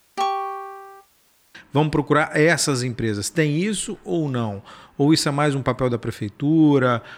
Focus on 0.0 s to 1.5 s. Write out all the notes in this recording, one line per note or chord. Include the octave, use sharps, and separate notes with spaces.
G4 C#6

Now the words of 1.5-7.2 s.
vamos procurar essas empresas. Tem isso ou não? Ou isso é mais um papel da prefeitura?